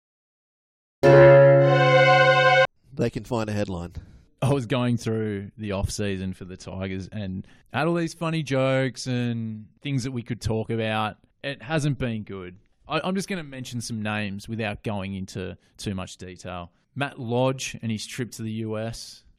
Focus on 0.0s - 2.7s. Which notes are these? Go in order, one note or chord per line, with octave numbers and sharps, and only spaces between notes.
C#3 F4 A4
C5 F#5